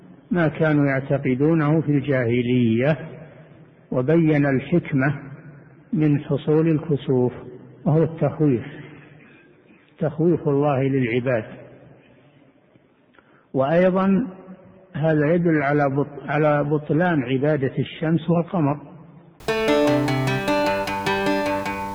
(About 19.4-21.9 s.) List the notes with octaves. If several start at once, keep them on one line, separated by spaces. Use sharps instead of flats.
A3
D4
C3
C3
G3
D4
G2
G2
G3
D4
G2
G2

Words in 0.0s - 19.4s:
ما كانوا يعتقدونه في الجاهلية وبين الحكمة من حصول الكسوف وهو التخويف تخويف الله للعباد. وأيضا هذا يدل على على بطلان عبادة الشمس والقمر